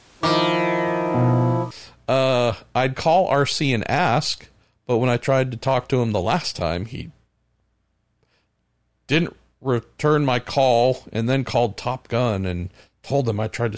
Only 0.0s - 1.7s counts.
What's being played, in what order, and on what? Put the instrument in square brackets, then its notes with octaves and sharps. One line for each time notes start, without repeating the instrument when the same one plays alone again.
[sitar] D#3 [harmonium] F3 E4 [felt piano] D6
[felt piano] B2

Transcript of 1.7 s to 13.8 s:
Uh, I'd call RC and ask but when I tried to talk to him the last time, he didn't return my call and then called Top Gun and told them I tried to